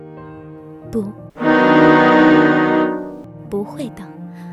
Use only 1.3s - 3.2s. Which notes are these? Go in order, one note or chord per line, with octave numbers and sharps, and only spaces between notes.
D#3 F#3 B3 D4 D#4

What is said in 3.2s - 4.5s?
不会的，